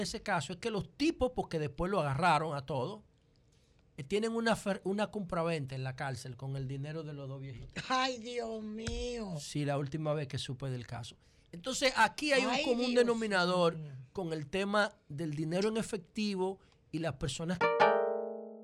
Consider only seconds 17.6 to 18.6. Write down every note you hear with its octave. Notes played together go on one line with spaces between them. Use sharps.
A#4 D5
G#3 A3 A#4 D5 G5